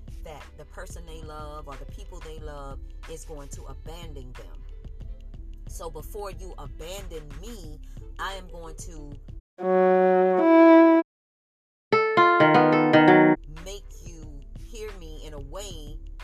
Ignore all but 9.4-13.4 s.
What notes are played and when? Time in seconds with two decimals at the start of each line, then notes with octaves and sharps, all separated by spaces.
9.62 F#3
10.41 E4
11.92 A4
12.17 F4
12.40 D#3
12.54 B3
12.72 A4
12.93 D#3
13.08 F#3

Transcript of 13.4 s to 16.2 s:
make you hear me in a way